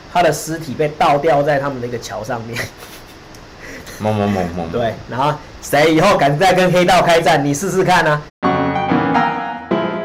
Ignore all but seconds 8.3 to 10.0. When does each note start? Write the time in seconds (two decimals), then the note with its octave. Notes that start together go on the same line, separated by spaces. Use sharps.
8.43 F2 C#3 F#3 F#5 C#6
8.75 G5
8.89 D#3 E3 A#3 B3 C#4
9.14 F5 G5 G#5 A#5 E6 F#6
9.71 F3 G#3 E4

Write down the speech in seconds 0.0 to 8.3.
他的尸体被倒吊在他们的一个桥上面。猛猛猛猛！对，然后谁以后敢再跟黑道开战，你试试看啊！